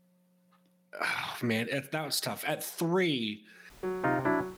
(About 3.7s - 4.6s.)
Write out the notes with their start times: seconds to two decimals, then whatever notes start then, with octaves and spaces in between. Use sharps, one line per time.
3.83 F#3
4.04 C3 D#4 F4
4.25 F#3 D4 E4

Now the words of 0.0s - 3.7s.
Oh, man, that was tough. At three,